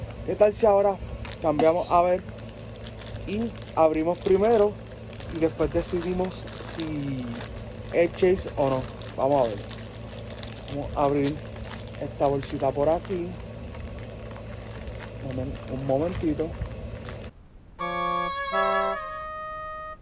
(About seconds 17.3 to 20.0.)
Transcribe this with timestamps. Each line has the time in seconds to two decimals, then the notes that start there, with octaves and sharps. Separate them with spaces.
17.80 F3 C#5 C#6 D6
18.53 G3 E5
18.95 D#5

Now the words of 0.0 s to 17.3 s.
¿Qué tal si ahora cambiamos a ver y abrimos primero y después decidimos si es chase o no? Vamos a ver. Vamos a abrir esta bolsita por aquí. Un momentito.